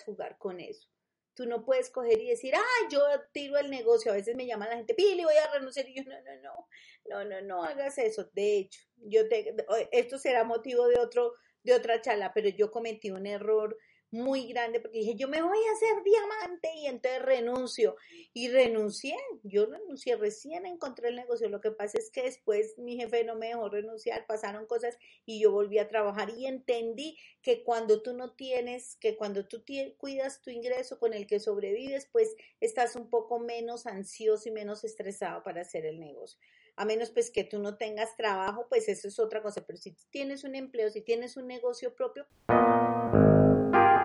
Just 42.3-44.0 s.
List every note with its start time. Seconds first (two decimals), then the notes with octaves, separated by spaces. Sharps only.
42.49 A#2 B3 D#5
43.13 G#1
43.73 F4 G4 G#4 A#4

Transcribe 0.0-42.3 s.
jugar con eso. Tú no puedes coger y decir, ah, yo tiro el negocio. A veces me llama la gente, Pili, voy a renunciar. Y yo, no, no, no, no, no, no hagas eso. De hecho, yo te, esto será motivo de otro, de otra charla, pero yo cometí un error muy grande porque dije, yo me voy a hacer diamante y entonces renuncio. Y renuncié, yo renuncié, recién encontré el negocio. Lo que pasa es que después mi jefe no me dejó renunciar, pasaron cosas y yo volví a trabajar y entendí que cuando tú no tienes, que cuando tú cuidas tu ingreso con el que sobrevives, pues estás un poco menos ansioso y menos estresado para hacer el negocio a menos pues que tú no tengas trabajo, pues eso es otra cosa, pero si tienes un empleo, si tienes un negocio propio,